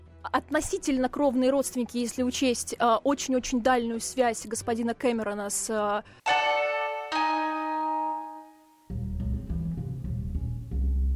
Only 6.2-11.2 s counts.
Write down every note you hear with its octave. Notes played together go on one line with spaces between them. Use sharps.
A4 D5 F#5 A5
D#4 G#5
D#1
C#2
C4
E3
C3
D#1
C#4
C2